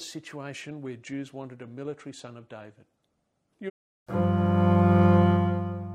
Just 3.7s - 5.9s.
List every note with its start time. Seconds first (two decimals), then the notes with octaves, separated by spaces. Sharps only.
4.08 G2 F3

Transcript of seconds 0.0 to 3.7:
situation where Jews wanted a military son of David. You